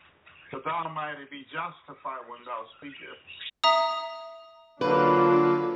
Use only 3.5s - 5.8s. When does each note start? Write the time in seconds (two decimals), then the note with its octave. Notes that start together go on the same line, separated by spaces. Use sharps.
3.64 E5 A#5 D#6
4.81 D3 F#3 A#3 D4 F4 B4